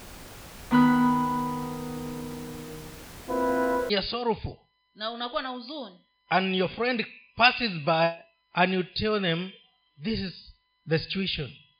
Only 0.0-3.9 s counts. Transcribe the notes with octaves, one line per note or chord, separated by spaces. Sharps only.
D#3 B3 B5 F#6
A#3 C4 E4 F4 B4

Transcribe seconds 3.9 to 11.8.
you're sorrowful. Na unakuwa na huzuni. And your friend passes by and you tell them this is the situation.